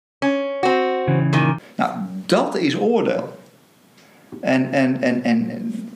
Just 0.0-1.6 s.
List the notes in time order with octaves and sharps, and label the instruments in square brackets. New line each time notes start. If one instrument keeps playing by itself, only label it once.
[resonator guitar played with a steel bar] C#4
C4 F#4
[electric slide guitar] C#3 E3
[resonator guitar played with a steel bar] A#2 D#3